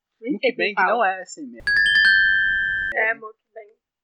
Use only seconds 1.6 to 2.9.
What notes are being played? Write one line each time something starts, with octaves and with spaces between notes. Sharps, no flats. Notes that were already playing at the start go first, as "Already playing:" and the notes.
G#6
A6
G7
A6
G6